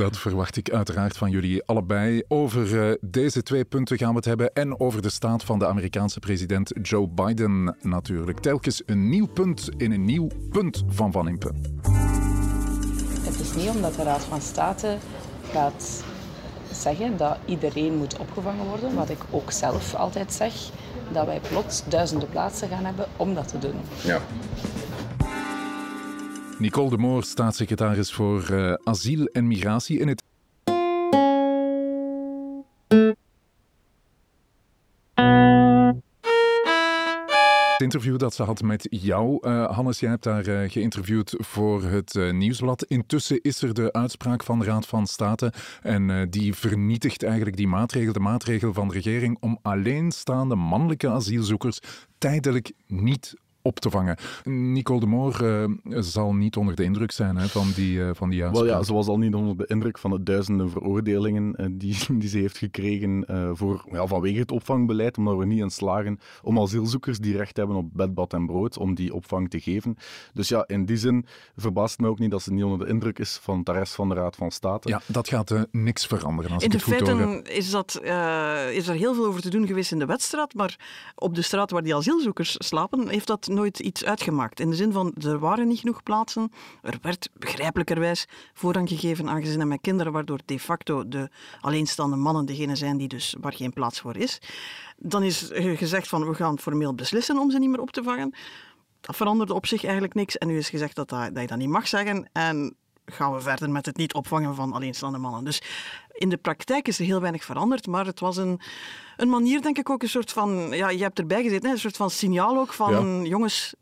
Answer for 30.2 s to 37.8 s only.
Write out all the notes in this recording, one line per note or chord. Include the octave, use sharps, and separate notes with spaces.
F4
C#4
A3
B1 B3
A#4
E4
D5 G#5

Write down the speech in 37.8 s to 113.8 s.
interview dat ze had met jou, uh, Hannes, jij hebt daar uh, geïnterviewd voor het Nieuwsblad. Intussen is er de uitspraak van de Raad van State en die vernietigt eigenlijk die maatregel, de maatregel van de regering om alleenstaande mannelijke asielzoekers tijdelijk niet op te vangen. Nicole de Moor uh, zal niet onder de indruk zijn hè, van die, uh, van die uitspraak. Wel ja, ze was al niet onder de indruk van de duizenden veroordelingen uh, die, die ze heeft gekregen voor, ja, vanwege het opvangbeleid, omdat we niet in slagen om asielzoekers die recht hebben op bed, bad en brood, om die opvang te geven. Dus ja, in die zin verbaast me ook niet dat ze niet onder de indruk is van de rest van de Raad van State. Ja, dat gaat niks veranderen als in ik het goed feiten hoor. is, dat, is er heel veel over te doen geweest in de Wetstraat, maar op de straat waar die asielzoekers slapen, heeft dat nooit iets uitgemaakt. In de zin van, er waren niet genoeg plaatsen. Er werd begrijpelijkerwijs voorrang gegeven aan gezinnen met kinderen, waardoor de facto de alleenstaande mannen degene zijn die dus, waar geen plaats voor is. Dan is gezegd van, we gaan formeel beslissen om ze niet meer op te vangen. Dat veranderde op zich eigenlijk niks. En nu is gezegd dat, dat, dat je dat niet mag zeggen. En gaan we verder met het niet opvangen van alleenstaande mannen. Dus in de praktijk is er heel weinig veranderd, maar het was een een manier, denk ik ook, een soort van... Ja, je hebt erbij gezeten, hè, een soort van signaal ook van... Jongens,